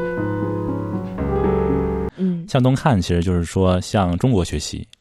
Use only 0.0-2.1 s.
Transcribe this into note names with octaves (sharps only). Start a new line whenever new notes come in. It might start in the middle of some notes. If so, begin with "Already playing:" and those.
Already playing: F3 B4
G#2
F3 G#4
C#4
F#3
C#2
G4
G#4
F#3 A4
C#3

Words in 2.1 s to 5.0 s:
嗯向东看其实就是说向中国学习。